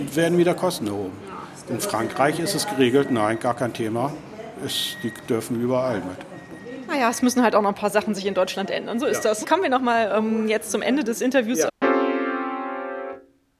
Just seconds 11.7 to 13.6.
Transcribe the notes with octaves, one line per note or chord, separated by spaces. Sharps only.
C4 C#4 F4 G4 A4 C5